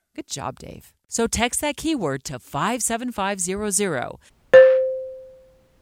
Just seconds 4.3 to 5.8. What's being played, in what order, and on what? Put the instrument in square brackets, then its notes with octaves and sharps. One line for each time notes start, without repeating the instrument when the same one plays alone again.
[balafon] C5